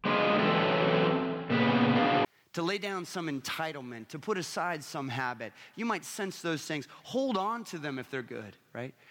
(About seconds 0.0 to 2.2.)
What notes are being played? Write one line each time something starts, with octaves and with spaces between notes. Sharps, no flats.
G#3 D4 E4 F4 G#4 D#5
E3 F#3 C4 C#4 A4 E5
A#2 C#3 B3 B4
D4 F#4 G#4 D5 F5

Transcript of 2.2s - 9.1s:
to lay down some entitlement, to put aside some habit. You might sense those things. Hold on to them if they're good, right?